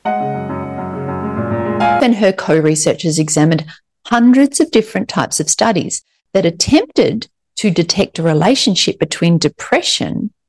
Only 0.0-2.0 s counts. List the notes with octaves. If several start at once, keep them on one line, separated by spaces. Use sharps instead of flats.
G#3 D#5 F#5
C#3
F#2
F#2
F#2
F#2
C#3
F#2
G#3
A#2
A#2
G#3
G#3 F5 G#5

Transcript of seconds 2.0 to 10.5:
and her co-researchers examined hundreds of different types of studies that attempted to detect a relationship between depression